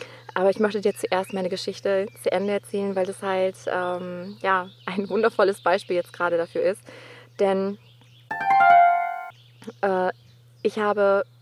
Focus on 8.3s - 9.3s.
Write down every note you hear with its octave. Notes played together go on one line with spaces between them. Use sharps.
A5
G5
C6
F5
F#5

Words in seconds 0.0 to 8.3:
Aber ich möchte dir zuerst meine Geschichte zu Ende erzählen, weil das halt ähm, ja, ein wundervolles Beispiel jetzt gerade dafür ist. Denn